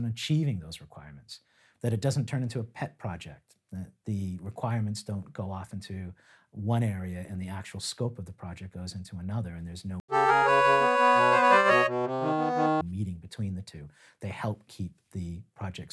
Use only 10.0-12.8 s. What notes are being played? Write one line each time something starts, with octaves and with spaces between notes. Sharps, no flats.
C#3 G4 A4
C#3 G#4 A#4
C#3 B4 C#5
C#3
B3
B3
B2
B3 C5
C#5
G3 C5 D5
B2 C#5 D#5
B2
C3
D#3
B3
D#3